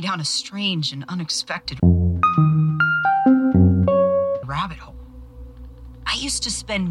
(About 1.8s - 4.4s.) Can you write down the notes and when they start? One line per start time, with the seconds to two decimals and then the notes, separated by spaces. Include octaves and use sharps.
1.83 F2
2.23 D#6
2.38 D#3
2.80 F6
3.05 G5
3.26 C4
3.54 F#2
3.88 C#5